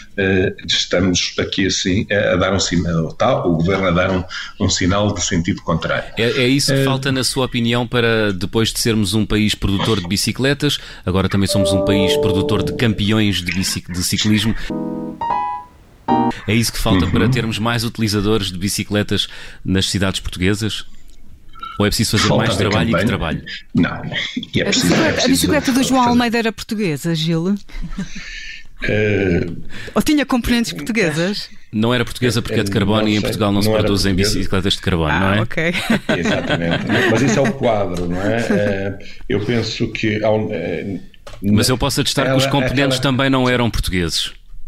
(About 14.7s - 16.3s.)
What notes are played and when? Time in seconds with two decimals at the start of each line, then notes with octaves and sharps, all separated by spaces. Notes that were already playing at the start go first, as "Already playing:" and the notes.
Already playing: E3 G#3 B3 D#4
15.21 A#5
15.30 G#5 B5
16.08 B2 A#3 D#4 G5 A#5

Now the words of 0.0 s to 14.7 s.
eh, estamos aqui assim a dar um sinal, tal, o governo a dar um, um sinal de sentido contrário. É, é isso que uh, falta, na sua opinião, para depois de sermos um país produtor de bicicletas, agora também somos um país produtor de campeões de, de ciclismo,